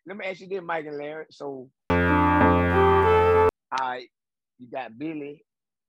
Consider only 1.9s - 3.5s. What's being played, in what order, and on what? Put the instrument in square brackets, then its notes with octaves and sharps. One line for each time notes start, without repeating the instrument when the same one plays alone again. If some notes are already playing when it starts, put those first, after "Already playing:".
Already playing: [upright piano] F2
[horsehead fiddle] D4
[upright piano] F2
[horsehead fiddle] G4
A4